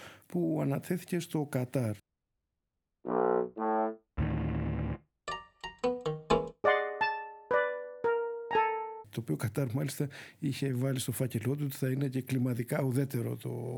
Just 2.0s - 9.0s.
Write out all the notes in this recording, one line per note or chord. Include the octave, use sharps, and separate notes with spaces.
B1
A2
D2 A2 D#3
D5 A#5
A#5
B3
D#3
E3 G#3 A#3 C#4 E4 F4
G#4 D5 D#5 F#5 C6
A5
B4 D5
A#4
A4 G#5 A#5